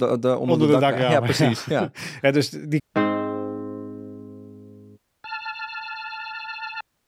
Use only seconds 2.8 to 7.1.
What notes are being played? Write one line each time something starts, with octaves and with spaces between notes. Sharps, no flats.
G#2 C4 C5
A5 F6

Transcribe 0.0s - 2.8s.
de, de, onder Onder de dak- dakramen, Ja, precies. Ja. Ja, dus die